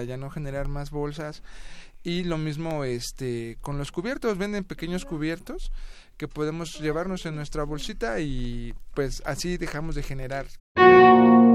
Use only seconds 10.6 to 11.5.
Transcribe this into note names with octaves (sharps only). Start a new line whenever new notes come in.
A#2 F3 A#3 F#4